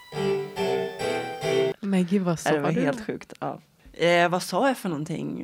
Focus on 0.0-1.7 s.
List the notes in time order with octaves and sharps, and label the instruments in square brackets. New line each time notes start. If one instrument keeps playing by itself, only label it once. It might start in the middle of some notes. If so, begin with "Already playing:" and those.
Already playing: [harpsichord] B5
D2 D3 G3
C2 C3 F#3 A5
E2 B2 A3 C4 G5
C2 C3 E3 A3 C4 C5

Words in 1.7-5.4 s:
Men gud vad sa Nej, det var du? helt sjukt. Ja. Eh, vad sa jag för någonting?